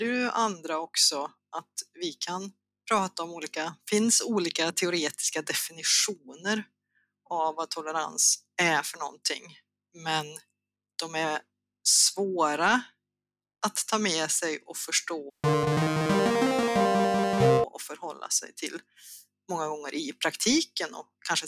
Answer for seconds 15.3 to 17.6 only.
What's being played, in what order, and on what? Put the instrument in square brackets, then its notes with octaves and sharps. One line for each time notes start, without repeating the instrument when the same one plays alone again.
[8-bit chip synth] D3 [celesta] A#4 F5 C6
[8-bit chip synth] D3
D#3
[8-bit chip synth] G3 [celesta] A#4 F5 C6
[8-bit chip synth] A#3
C4
A#3
[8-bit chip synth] G3 [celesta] A#4 F5 C6
[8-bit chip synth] C3 [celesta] A#4 F5 C6